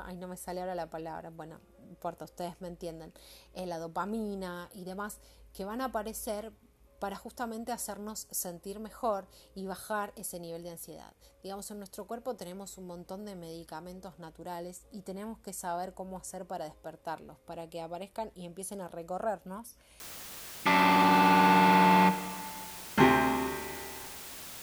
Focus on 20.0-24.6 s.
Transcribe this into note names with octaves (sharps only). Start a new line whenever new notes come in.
F#2 D4
D2 C3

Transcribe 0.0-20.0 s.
Ay, no me sale ahora la palabra. Bueno, importa, ustedes me entienden, la dopamina y demás, que van a aparecer para justamente hacernos sentir mejor y bajar ese nivel de ansiedad. Digamos, en nuestro cuerpo tenemos un montón de medicamentos naturales y tenemos que saber cómo hacer para despertarlos, para que aparezcan y empiecen a recorrernos.